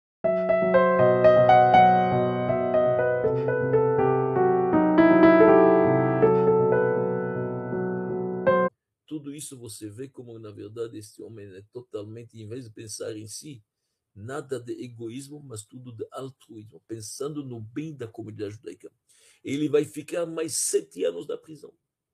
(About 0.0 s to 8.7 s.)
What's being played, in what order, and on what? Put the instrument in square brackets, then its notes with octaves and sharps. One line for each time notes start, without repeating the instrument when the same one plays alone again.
[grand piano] F#3 E5
E5
F#3
C5
B2 D#5
D#5
B2
F#5
F#3 F#5
B2
B2 E5
D#5
B2
B4
C3 A4
B4
C3
A4
C3 G4
F#3 F#4
F#3 D#4
E4
F#3
E4
A4
F#3 G4
C3
F#3 A4
A4
B2
B4
F#3
B2
F#3
F#3
F#3 C5